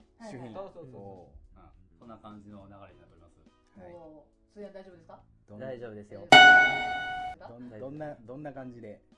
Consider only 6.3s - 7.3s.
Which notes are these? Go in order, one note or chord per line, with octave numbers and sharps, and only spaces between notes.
F#5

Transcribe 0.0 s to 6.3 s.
はい主品そうそうそうおうん。そんな感じの流れになっております。ーはい。通夜大丈夫ですか？どん大丈夫ですよ。